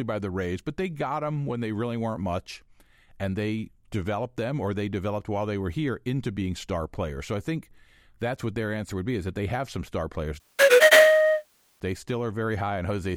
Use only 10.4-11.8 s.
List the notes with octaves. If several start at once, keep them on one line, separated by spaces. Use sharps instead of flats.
C#5
B4
D#5
D#5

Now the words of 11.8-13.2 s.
They still are very high on Jose